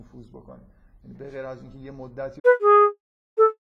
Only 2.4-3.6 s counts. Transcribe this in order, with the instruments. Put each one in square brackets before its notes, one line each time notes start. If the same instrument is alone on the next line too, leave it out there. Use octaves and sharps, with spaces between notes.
[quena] B4
G#4
A4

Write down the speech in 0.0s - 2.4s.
نفوذ بکنه. یعنی به غیر از اینکه یه مدتی